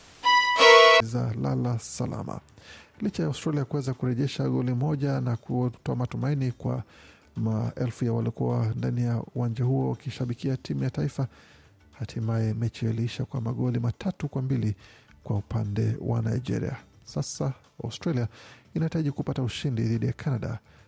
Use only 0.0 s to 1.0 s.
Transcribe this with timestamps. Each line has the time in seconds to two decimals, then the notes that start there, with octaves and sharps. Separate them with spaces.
0.24 B5
0.57 A#4 B4 E5 C#6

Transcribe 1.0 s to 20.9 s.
za lala salama. Licha ya Australia kuweza kurejesha goli moja na kutoa matumaini kwa maelfu ya waliokuwa ndani ya uwanja huo wakishabikia timu ya taifa, hatimaye mechi iliisha kwa magoli matatu kwa mbili kwa upande wa Nigeria. Sasa Australia inahitaji kupata ushindi dhidi ya Canada